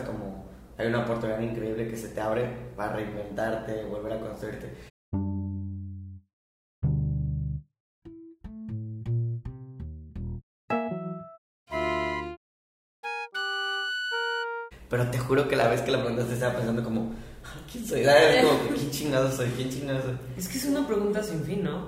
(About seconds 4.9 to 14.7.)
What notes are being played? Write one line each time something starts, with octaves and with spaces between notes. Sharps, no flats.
F#2 G3 D4
D2 B2 D3 G3
E4
A3
A2
A#2
C3
D#2
D#1
A#3 E5 G#5
E3 F#3
D2 F4 E5 B5 C6
A#4 G#5
G4 F#6
A#4